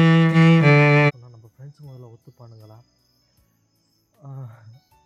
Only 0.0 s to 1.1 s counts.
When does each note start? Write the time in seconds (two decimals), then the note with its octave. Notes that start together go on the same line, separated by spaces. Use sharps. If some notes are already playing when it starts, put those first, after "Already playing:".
Already playing: E3
0.33 E3
0.63 D3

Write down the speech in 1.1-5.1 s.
சொன்னால் நம்ம ஃப்ரெண்ட்ஸ் முதல்ல ஒத்துப்பானுங்களா? ஆனால்